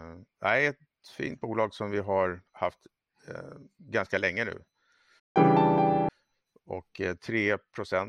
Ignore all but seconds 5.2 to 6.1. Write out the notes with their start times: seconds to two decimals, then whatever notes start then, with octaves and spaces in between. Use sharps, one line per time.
5.36 C#3 E3 G3 D4 G5
5.57 A5
5.77 G5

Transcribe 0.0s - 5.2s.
eh, ett fint bolag som vi har haft eh, ganska länge nu.